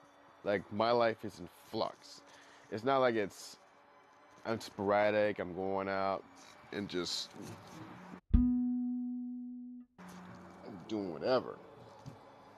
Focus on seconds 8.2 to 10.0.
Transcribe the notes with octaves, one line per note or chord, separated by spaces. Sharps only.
B3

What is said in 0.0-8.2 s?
like my life is in flux. It's not like it's I'm sporadic. I'm going out and just